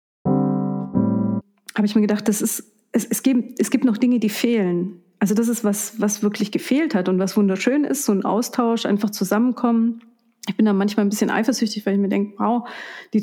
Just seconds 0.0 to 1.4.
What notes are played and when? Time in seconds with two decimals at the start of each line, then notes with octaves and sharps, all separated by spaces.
0.25 D3 G3 C4 G4
0.93 A2 G3 C4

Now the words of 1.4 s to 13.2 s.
habe ich mir gedacht, das ist, es, es, gibt, es gibt noch Dinge, die fehlen. Also das ist was, was wirklich gefehlt hat und was wunderschön ist, so ein Austausch, einfach zusammenkommen. Ich bin da manchmal ein bisschen eifersüchtig, weil ich mir denke, wow, die